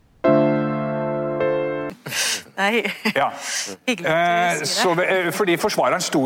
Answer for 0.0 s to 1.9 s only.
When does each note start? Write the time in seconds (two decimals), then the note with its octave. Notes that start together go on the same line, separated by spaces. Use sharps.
0.24 D3 A3 D4 F4 C5 E5
1.40 A4 C5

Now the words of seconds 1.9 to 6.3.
Nei, ja. hyggelig at du sier det. Så, eh, fordi forsvareren sto